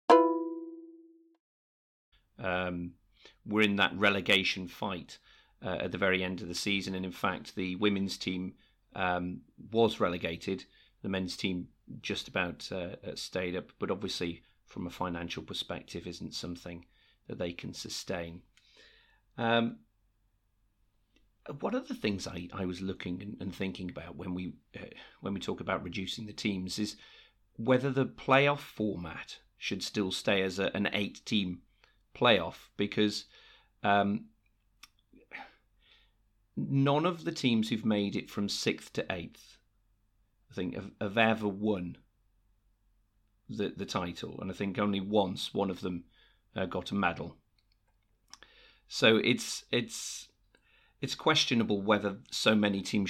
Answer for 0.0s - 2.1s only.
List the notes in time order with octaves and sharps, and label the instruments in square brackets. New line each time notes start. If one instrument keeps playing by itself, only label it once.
[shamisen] E4 F4 B4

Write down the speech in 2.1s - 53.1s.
um, were in that relegation fight uh, at the very end of the season, and in fact, the women's team um, was relegated. The men's team just about uh, stayed up, but obviously, from a financial perspective, isn't something that they can sustain. Um, one of the things I, I was looking and, thinking about when we uh, when we talk about reducing the teams is whether the playoff format should still stay as a, an eight team playoff because um, none of the teams who've made it from sixth to eighth, I think, have, have ever won the the title, and I think only once one of them uh, got a medal. So it's it's it's questionable whether so many teams